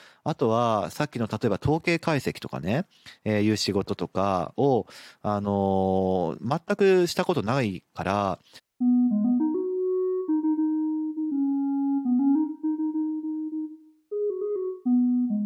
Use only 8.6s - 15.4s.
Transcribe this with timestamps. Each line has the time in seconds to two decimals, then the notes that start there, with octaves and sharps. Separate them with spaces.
8.80 B3
9.11 G#3
9.24 B3
9.40 D#4
9.54 F#4
10.28 D#4
10.43 D#4
10.57 D#4
11.17 D#4
11.32 C#4
12.05 B3
12.19 C#4
12.35 D#4
12.63 D#4
12.78 D#4
12.94 D#4
13.23 D#4
13.52 D#4
14.11 G#4
14.30 F#4
14.41 G#4
14.56 F#4
14.85 B3
15.30 G#3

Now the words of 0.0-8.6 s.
あとはさっきの例えば統計解析とかね、えー、いう仕事とかを、あのー、全くしたことないから、